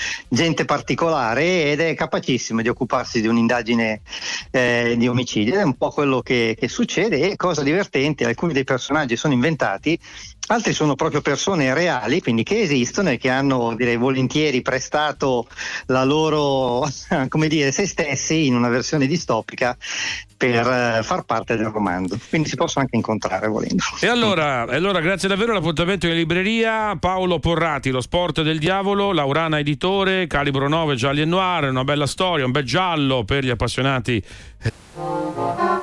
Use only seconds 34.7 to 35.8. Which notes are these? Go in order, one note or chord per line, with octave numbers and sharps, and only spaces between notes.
D#3 F3
A#2 C#3 F3
G3 G#3 F4 F#4